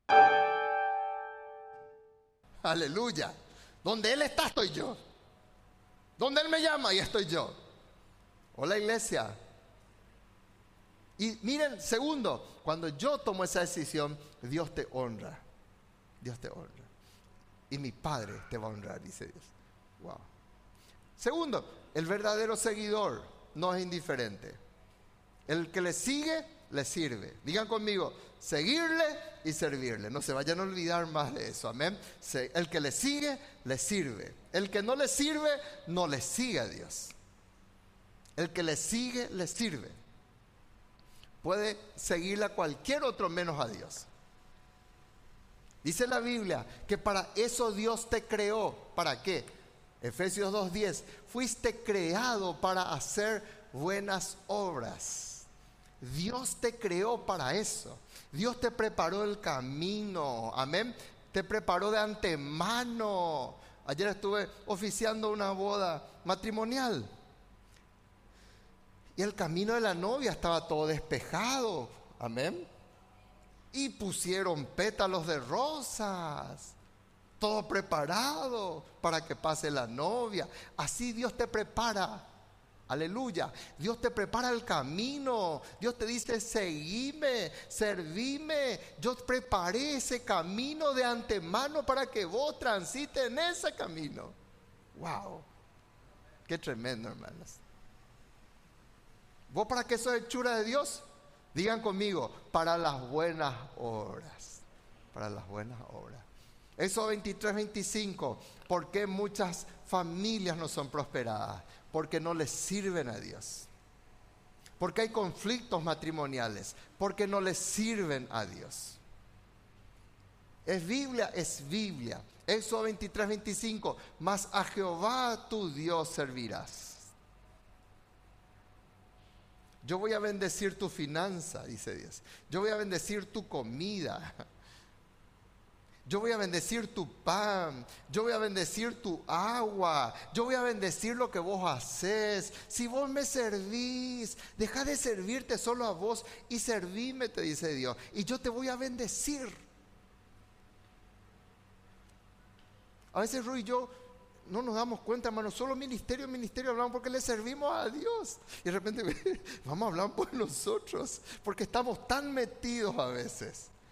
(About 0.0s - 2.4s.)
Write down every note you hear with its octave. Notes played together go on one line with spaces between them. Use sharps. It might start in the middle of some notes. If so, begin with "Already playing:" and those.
A4 D5 G5 G#5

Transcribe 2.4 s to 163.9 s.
Aleluya. Donde Él está, estoy yo. Donde Él me llama, y estoy yo. Hola iglesia. Y miren, segundo, cuando yo tomo esa decisión, Dios te honra. Dios te honra. Y mi Padre te va a honrar, dice Dios. Wow. Segundo, el verdadero seguidor no es indiferente. El que le sigue, le sirve. Digan conmigo, seguirle y servirle. No se vayan a olvidar más de eso. Amén. El que le sigue, le sirve. El que no le sirve, no le sigue a Dios. El que le sigue, le sirve. Puede seguirle a cualquier otro menos a Dios. Dice la Biblia que para eso Dios te creó. ¿Para qué? Efesios 2.10. Fuiste creado para hacer buenas obras. Dios te creó para eso. Dios te preparó el camino. Amén. Te preparó de antemano. Ayer estuve oficiando una boda matrimonial. Y el camino de la novia estaba todo despejado. Amén. Y pusieron pétalos de rosas. Todo preparado para que pase la novia. Así Dios te prepara. Aleluya. Dios te prepara el camino. Dios te dice, seguime, servime. Yo preparé ese camino de antemano para que vos transites en ese camino. Wow. Qué tremendo, hermanos. ¿Vos para qué sos hechura de Dios? Digan conmigo, para las buenas obras. Para las buenas obras. Eso 23, 25. ¿Por qué muchas familias no son prosperadas? Porque no les sirven a Dios. Porque hay conflictos matrimoniales. Porque no les sirven a Dios. Es Biblia, es Biblia. Eso 23, 25. Mas a Jehová tu Dios servirás yo voy a bendecir tu finanza, dice Dios. Yo voy a bendecir tu comida. Yo voy a bendecir tu pan. Yo voy a bendecir tu agua. Yo voy a bendecir lo que vos haces. Si vos me servís, deja de servirte solo a vos y servime, te dice Dios. Y yo te voy a bendecir. A veces Rui y yo no nos damos cuenta, hermano, solo ministerio, ministerio hablamos porque le servimos a Dios. Y de repente vamos a hablar por nosotros, porque estamos tan metidos a veces.